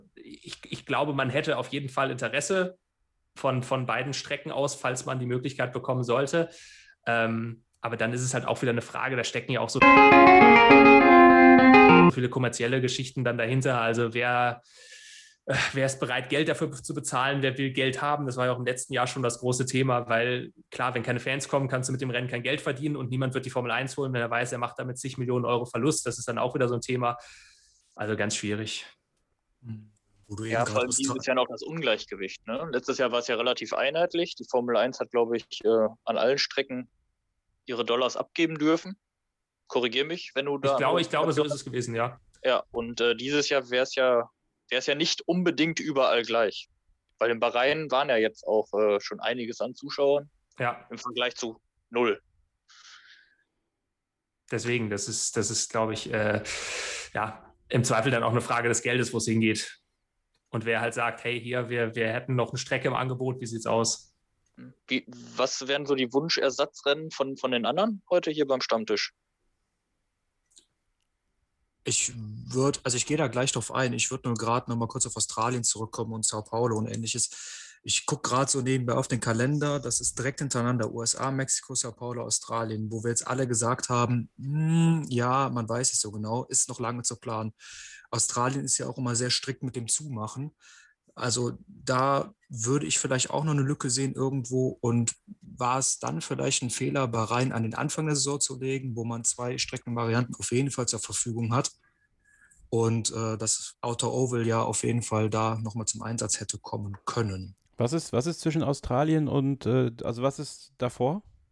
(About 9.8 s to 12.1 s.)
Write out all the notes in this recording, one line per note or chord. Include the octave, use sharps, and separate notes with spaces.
C#4 C5
G#4
C#4 F4
F#4
A#3 G#4
A#4
C#4 G#4
G#4
C4 F4
C4
C4
G#4
F3 A#4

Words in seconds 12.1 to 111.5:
viele kommerzielle Geschichten dann dahinter. Also wer, äh, wer ist bereit, Geld dafür zu bezahlen, wer will Geld haben? Das war ja auch im letzten Jahr schon das große Thema, weil klar, wenn keine Fans kommen, kannst du mit dem Rennen kein Geld verdienen und niemand wird die Formel 1 holen, wenn er weiß, er macht damit zig Millionen Euro Verlust. Das ist dann auch wieder so ein Thema. Also ganz schwierig. Wo du Ja, vor allem das dieses Jahr noch das Ungleichgewicht. Ne? Letztes Jahr war es ja relativ einheitlich. Die Formel 1 hat, glaube ich, äh, an allen Strecken ihre Dollars abgeben dürfen. Korrigier mich, wenn du da. Ich glaube, ich glaube, so ist es gewesen, ja. Ja, und äh, dieses Jahr wäre es ja, wäre es ja nicht unbedingt überall gleich. Weil in Bahrain waren ja jetzt auch äh, schon einiges an Zuschauern Ja, im Vergleich zu null. deswegen, das ist, das ist, glaube ich, äh, ja, im Zweifel dann auch eine Frage des Geldes, wo es hingeht. Und wer halt sagt, hey, hier, wir, wir hätten noch eine Strecke im Angebot, wie sieht's aus? Wie, was wären so die Wunschersatzrennen von, von den anderen heute hier beim Stammtisch? Ich würde, also ich gehe da gleich drauf ein. Ich würde nur gerade noch mal kurz auf Australien zurückkommen und Sao Paulo und ähnliches. Ich gucke gerade so nebenbei auf den Kalender. Das ist direkt hintereinander USA, Mexiko, Sao Paulo, Australien, wo wir jetzt alle gesagt haben, hm, ja, man weiß es so genau, ist noch lange zu planen. Australien ist ja auch immer sehr strikt mit dem Zumachen. Also da würde ich vielleicht auch noch eine Lücke sehen irgendwo. Und war es dann vielleicht ein Fehler, Bahrain an den Anfang der Saison zu legen, wo man zwei Streckenvarianten auf jeden Fall zur Verfügung hat? Und äh, das Outer Oval ja auf jeden Fall da nochmal zum Einsatz hätte kommen können. Was ist, was ist zwischen Australien und, äh, also was ist davor?